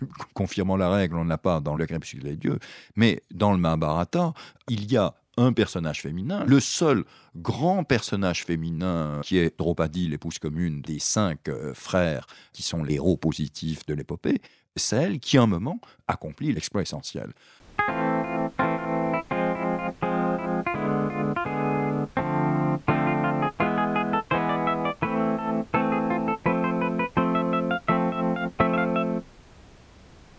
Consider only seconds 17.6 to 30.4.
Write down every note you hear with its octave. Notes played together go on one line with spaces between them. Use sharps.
G#4
E3 A3 C4 F4
F4
E3 A3 C4 F4
F4
E4
F3 G#3 C4 F4
E4
F4
F3 G#3 C4 G#4
E4
F4
D3 G#3 B3 E4
F4
F4
D3 G#3 B3 G#4
D3 F3 A3 C4
D3 F3 A3 C4 F4
F4
F4
G#4
E3 G#3 B3 F4
G#4
G#4
A4
E3 G#3 B3 C5
D5
E5
D5
E3 A3 C4 B4
A4
E3 A3 C4 A4
G#4
F4
A4
F3 A3 C4 B4
C5
B4
B4
F3 A3 C4 C5
E5
E5
F5
F3 A3 C4 E5
E5
F5
F3 A3 C4 E5
E5
F5
E5